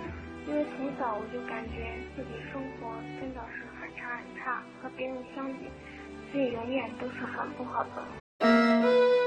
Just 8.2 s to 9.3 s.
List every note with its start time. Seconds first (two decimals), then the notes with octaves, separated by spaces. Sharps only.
8.42 A#3 E5
8.83 B4